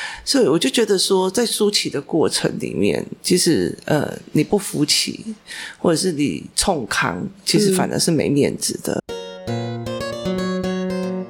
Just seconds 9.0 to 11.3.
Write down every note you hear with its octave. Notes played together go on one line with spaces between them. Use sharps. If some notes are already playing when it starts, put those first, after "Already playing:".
F#3 A#4
A#2 B4
A#2 C5
C#5
D5
F#3
C#5
F#3 C#5
C5
A#2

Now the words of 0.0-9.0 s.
所以我就觉得说，在输棋的过程里面，其实呃，你不服气，或者是你冲康，其实反而是没面子的。